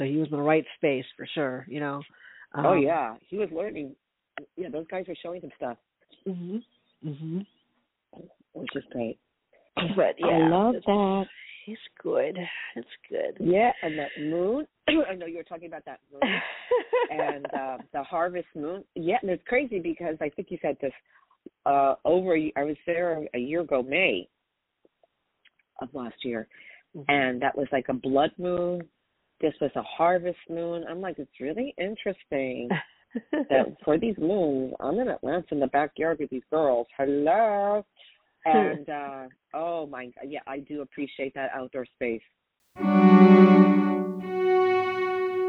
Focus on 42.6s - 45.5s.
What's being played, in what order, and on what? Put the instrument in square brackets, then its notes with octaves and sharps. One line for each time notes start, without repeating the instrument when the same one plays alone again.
[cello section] F#3 G3 D4 F#4
F#4